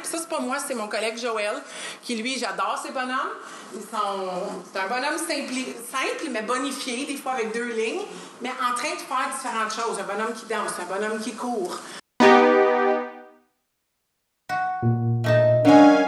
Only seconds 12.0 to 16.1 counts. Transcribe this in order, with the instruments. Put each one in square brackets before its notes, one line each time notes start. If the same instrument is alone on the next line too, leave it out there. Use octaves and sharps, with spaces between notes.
[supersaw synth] B3 D#4 G4
[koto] F#4
[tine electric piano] A#2
[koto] A3 D#4 A5
[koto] F#3 G#3 [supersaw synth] C#4 F5 G#5 [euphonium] D4 [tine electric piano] A#4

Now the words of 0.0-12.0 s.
Puis ça, c'est pas moi, c'est mon collègue Joël, qui lui, j'adore ces bonhommes. Ils sont... C'est un bonhomme simple, mais bonifié, des fois avec deux lignes, mais en train de faire différentes choses. Un bonhomme qui danse, un bonhomme qui court,